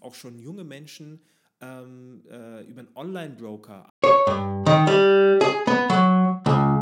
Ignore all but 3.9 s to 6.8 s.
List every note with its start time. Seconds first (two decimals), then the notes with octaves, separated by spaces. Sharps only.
4.04 C#5
4.27 G2
4.66 D#3
4.87 G3
5.41 G#4
5.67 B3
5.90 F#3
6.46 C#2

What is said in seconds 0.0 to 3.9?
auch schon junge Menschen ähm, äh, über einen Online-Broker